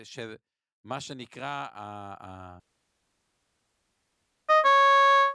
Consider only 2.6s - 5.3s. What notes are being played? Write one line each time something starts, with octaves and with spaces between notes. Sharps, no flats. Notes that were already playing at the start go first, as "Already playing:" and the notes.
D#5
C#5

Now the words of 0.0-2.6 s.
של מה שנקרא...